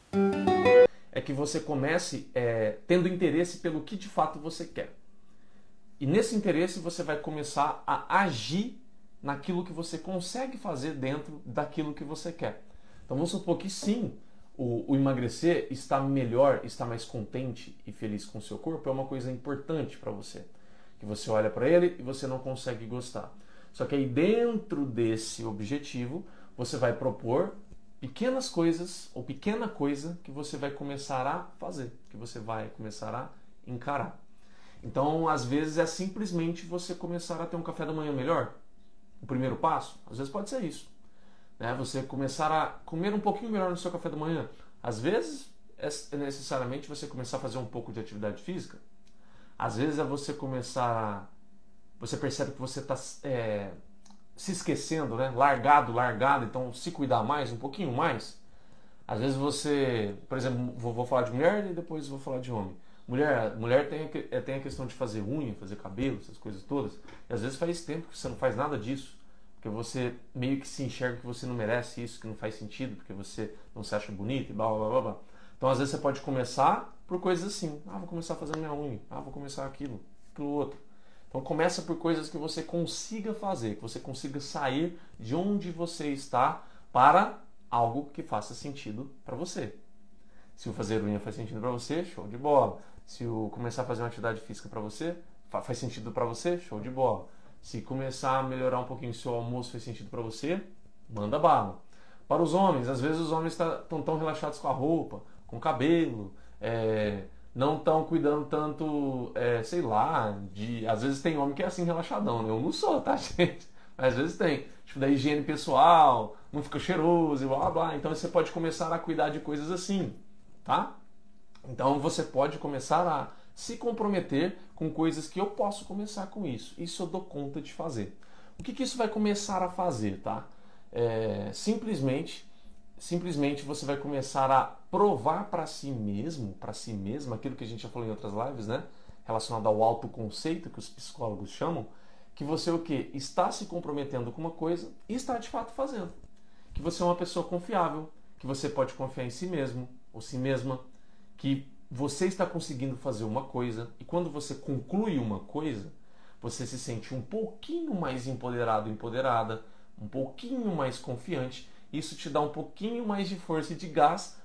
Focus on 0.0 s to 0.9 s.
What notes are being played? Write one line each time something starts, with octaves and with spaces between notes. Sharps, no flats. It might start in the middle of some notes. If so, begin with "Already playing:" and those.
G3
D4
F#4
B4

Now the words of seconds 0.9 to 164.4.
é que você comece é, tendo interesse pelo que de fato você quer. E nesse interesse você vai começar a agir naquilo que você consegue fazer dentro daquilo que você quer. Então vamos supor que sim, o, o emagrecer, está melhor, está mais contente e feliz com o seu corpo é uma coisa importante para você. Que você olha para ele e você não consegue gostar. Só que aí dentro desse objetivo, você vai propor pequenas coisas ou pequena coisa que você vai começar a fazer, que você vai começar a encarar. Então, às vezes é simplesmente você começar a ter um café da manhã melhor. O primeiro passo, às vezes pode ser isso. Né? Você começar a comer um pouquinho melhor no seu café da manhã. Às vezes é necessariamente você começar a fazer um pouco de atividade física. Às vezes é você começar. Você percebe que você está é, se esquecendo, né? Largado, largado, então se cuidar mais, um pouquinho mais. Às vezes você, por exemplo, vou, vou falar de mulher e depois vou falar de homem. Mulher, mulher tem, é, tem a questão de fazer unha, fazer cabelo, essas coisas todas. E às vezes faz tempo que você não faz nada disso. Porque você meio que se enxerga que você não merece isso, que não faz sentido, porque você não se acha bonito e blá blá blá blá. Então às vezes você pode começar por coisas assim. Ah, vou começar fazer minha unha. Ah, vou começar aquilo, aquilo outro. Então começa por coisas que você consiga fazer, que você consiga sair de onde você está para algo que faça sentido para você. Se o fazer unha faz sentido para você, show de bola. Se o começar a fazer uma atividade física para você, faz sentido para você, show de bola. Se começar a melhorar um pouquinho o seu almoço faz sentido para você, manda bala. Para os homens, às vezes os homens estão tá, tão relaxados com a roupa, com o cabelo, é, não estão cuidando tanto, é, sei lá, de. Às vezes tem homem que é assim relaxadão, né? Eu não sou, tá, gente? Mas às vezes tem. Tipo, da higiene pessoal, não fica cheiroso e blá blá. Então você pode começar a cuidar de coisas assim, tá? Então você pode começar a se comprometer com coisas que eu posso começar com isso. Isso eu dou conta de fazer. O que, que isso vai começar a fazer, tá? É, simplesmente simplesmente você vai começar a provar para si mesmo, para si mesmo, aquilo que a gente já falou em outras lives, né? Relacionado ao autoconceito que os psicólogos chamam, que você o que está se comprometendo com uma coisa e está de fato fazendo. Que você é uma pessoa confiável, que você pode confiar em si mesmo ou si mesma, que você está conseguindo fazer uma coisa e quando você conclui uma coisa, você se sente um pouquinho mais empoderado, empoderada, um pouquinho mais confiante isso te dá um pouquinho mais de força e de gás